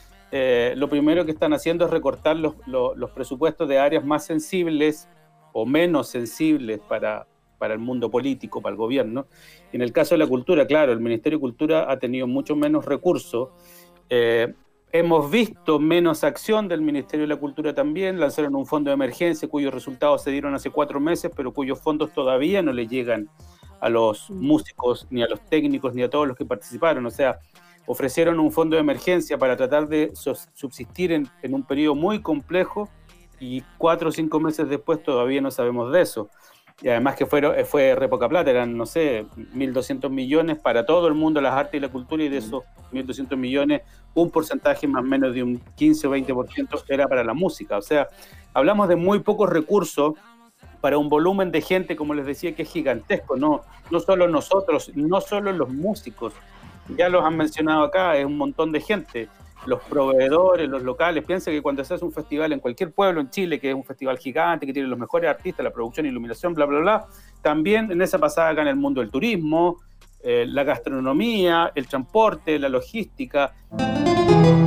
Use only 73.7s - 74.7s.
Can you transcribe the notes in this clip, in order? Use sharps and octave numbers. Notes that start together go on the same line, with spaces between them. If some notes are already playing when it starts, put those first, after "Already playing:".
Already playing: A2 F3
C4
D4
F4
F4
F2 C3 E3 G#4
B4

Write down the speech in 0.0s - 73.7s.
eh, lo primero que están haciendo es recortar los, presupuestos de áreas más sensibles o menos sensibles para, para el mundo político, para el gobierno. En el caso de la cultura, claro, el Ministerio de Cultura ha tenido mucho menos recursos. Eh, hemos visto menos acción del Ministerio de la Cultura también. Lanzaron un fondo de emergencia cuyos resultados se dieron hace cuatro meses, pero cuyos fondos todavía no le llegan a los músicos, ni a los técnicos, ni a todos los que participaron. O sea, ofrecieron un fondo de emergencia para tratar de subsistir en, en un periodo muy complejo y cuatro o cinco meses después todavía no sabemos de eso. Y además que fue, fue re poca plata, eran, no sé, 1.200 millones para todo el mundo, las artes y la cultura, y de esos 1.200 millones, un porcentaje más o menos de un 15 o 20% era para la música. O sea, hablamos de muy pocos recursos para un volumen de gente, como les decía, que es gigantesco, no, no solo nosotros, no solo los músicos, ya los han mencionado acá, es un montón de gente, los proveedores, los locales, piensa que cuando se hace un festival en cualquier pueblo en Chile, que es un festival gigante, que tiene los mejores artistas, la producción, iluminación, bla, bla, bla, también en esa pasada acá en el mundo del turismo, eh, la gastronomía, el transporte, la logística,